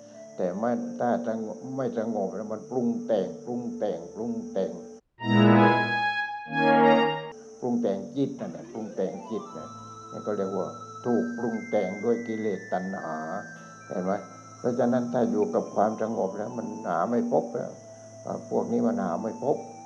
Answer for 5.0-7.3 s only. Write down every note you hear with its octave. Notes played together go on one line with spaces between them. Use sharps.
A#2 G#3 B3 E4 A#5
G#5
D#3 A#3 C#4 G#5
A#5